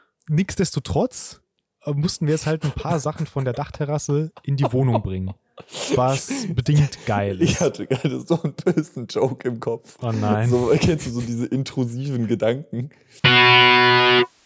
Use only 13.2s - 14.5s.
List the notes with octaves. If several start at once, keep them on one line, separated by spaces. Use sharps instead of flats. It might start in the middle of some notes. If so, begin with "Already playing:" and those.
F#4 B4